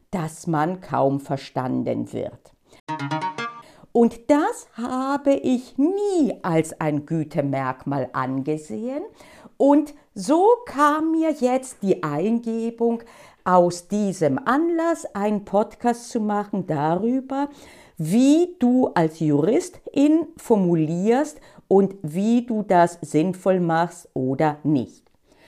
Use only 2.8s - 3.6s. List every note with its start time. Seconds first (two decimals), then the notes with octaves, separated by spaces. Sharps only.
2.88 D#3
2.99 C#3
3.11 D#3
3.21 F#3
3.38 A#3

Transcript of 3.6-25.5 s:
Und das habe ich nie als ein Gütemerkmal angesehen. Und so kam mir jetzt die Eingebung, aus diesem Anlass einen Podcast zu machen darüber, wie du als Juristin formulierst und wie du das sinnvoll machst oder nicht.